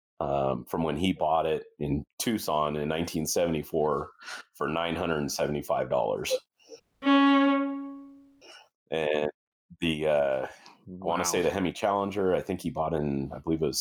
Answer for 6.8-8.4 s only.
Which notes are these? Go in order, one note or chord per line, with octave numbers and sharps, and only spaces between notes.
C#4